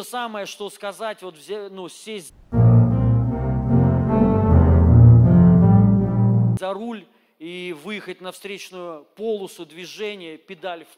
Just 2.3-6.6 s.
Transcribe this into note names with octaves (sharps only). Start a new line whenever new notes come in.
A#1 A2 A#3
C2 A#2 C4
C2 C3 A#3
F1 F2 C3 A#3
G1 G2 A3
F1 E2 C3
A#1 A#2
G1 F2 C3 F3
A1 A2 G3
A#1 A#2 G3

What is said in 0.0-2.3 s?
самое, что сказать, вот, ну, сесть